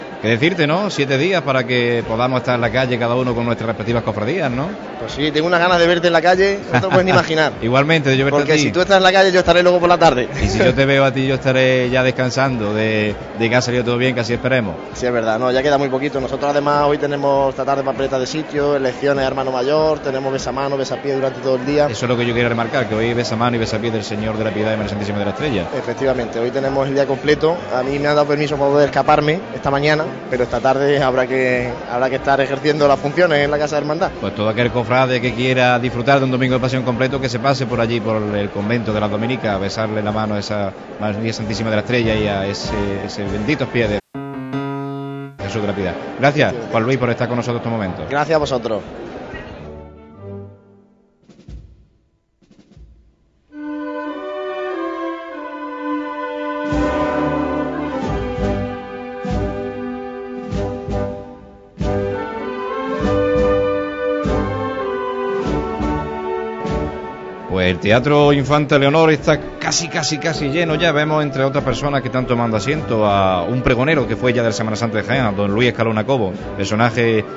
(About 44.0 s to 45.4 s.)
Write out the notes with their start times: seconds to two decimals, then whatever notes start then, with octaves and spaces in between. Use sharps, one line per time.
44.14 C#3
44.33 C3
44.53 C#3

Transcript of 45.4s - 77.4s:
Jesús de la Piedad. Gracias, Juan Luis, por estar con nosotros estos momentos. Gracias a vosotros. Teatro Infante Leonor está casi, casi, casi lleno ya. Vemos entre otras personas que están tomando asiento a un pregonero que fue ya del Semana Santa de Jaén, don Luis Escalona Cobo, personaje